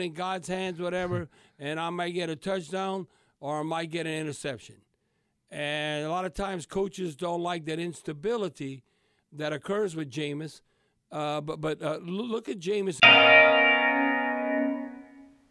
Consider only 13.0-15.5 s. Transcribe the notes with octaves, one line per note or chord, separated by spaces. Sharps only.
B3 C#4 A#4 D#5 F5